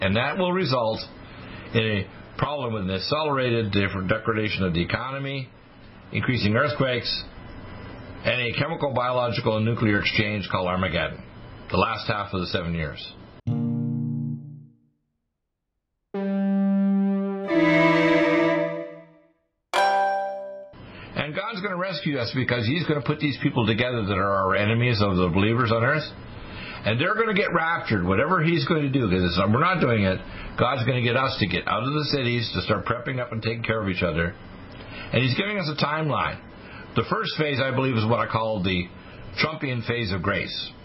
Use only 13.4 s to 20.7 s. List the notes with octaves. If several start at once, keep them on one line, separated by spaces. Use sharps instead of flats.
A#2 D3 A#3
G3
E3 D#4 E4 D5
C3 G3 G5